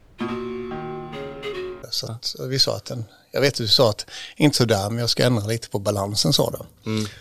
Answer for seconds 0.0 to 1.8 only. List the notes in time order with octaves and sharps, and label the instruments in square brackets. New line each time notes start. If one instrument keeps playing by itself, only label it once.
[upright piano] B2 [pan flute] F4
[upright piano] A#2 [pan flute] F#4
[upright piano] D#3
[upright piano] C#3 [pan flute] G#4
[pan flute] G#4
F#4